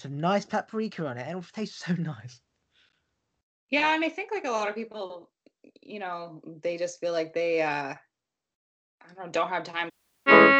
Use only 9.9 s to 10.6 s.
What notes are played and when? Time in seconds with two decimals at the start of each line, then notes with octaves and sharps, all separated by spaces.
10.28 A2 E3 G#3 C#4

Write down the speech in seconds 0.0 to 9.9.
some nice paprika on it, and it would taste so nice. Yeah, and I think like a lot of people, you know, they just feel like they uh I don't don't have time